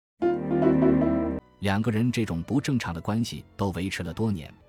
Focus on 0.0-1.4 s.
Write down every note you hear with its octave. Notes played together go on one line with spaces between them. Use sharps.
D#2 D#3 G3 C4 F4
F4
E4 F#4
E4 F#4
E4